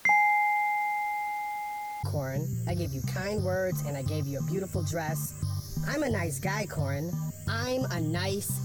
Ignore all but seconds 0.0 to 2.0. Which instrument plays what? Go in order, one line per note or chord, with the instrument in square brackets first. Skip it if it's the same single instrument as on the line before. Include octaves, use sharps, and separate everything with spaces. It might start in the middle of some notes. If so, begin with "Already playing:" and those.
[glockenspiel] G#5 C7